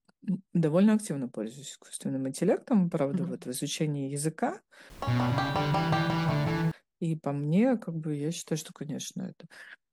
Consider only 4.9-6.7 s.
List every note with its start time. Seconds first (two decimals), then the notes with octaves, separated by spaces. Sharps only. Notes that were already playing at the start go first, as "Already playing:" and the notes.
5.02 C#4
5.08 B2
5.20 G3
5.32 C#3
5.38 G4
5.56 D3 G3
5.74 E3 G3
5.92 E3 G4
6.10 E3 G3
6.28 D3 A3
6.46 E3 A4